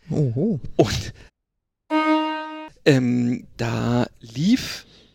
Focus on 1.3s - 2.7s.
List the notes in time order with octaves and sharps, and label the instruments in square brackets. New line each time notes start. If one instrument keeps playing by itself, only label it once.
[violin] D#4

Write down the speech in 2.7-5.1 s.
ähm, da lief